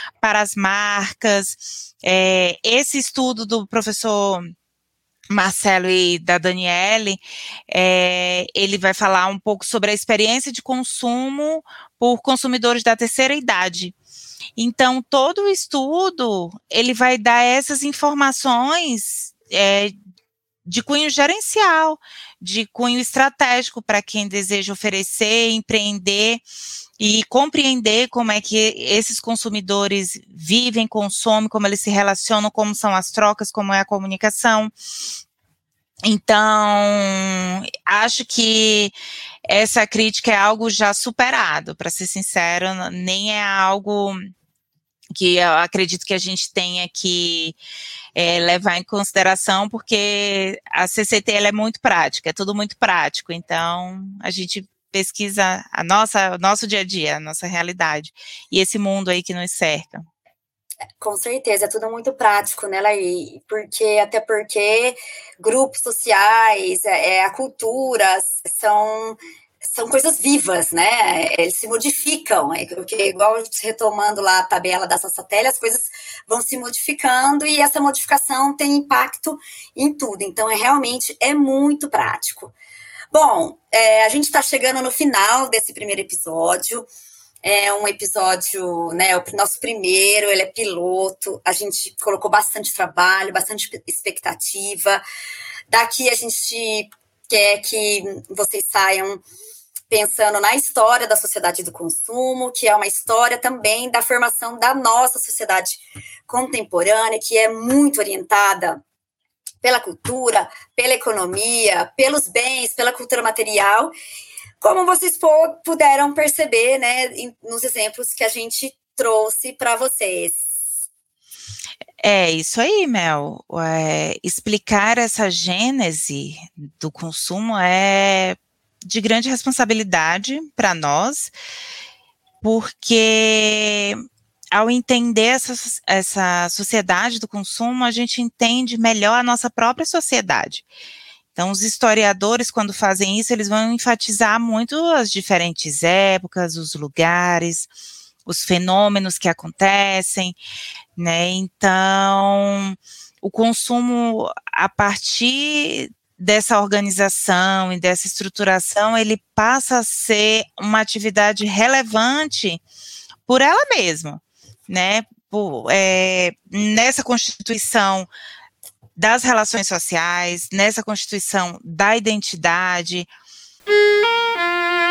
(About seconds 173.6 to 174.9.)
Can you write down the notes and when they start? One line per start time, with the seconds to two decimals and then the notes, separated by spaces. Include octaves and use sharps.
173.68 G#4
174.03 A#4
174.38 F4